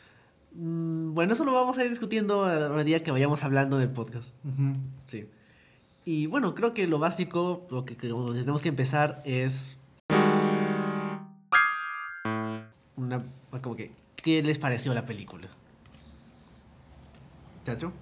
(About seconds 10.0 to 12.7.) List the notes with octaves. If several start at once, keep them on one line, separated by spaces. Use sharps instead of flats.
D#3 G3 G#3 F#4
D6 D#6 F6 G6 G#6 C7
A2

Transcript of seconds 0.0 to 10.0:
Mm, Bueno, eso lo vamos a ir discutiendo a medida que vayamos hablando del podcast. Sí. Y bueno, creo que lo básico, lo que, tenemos que empezar es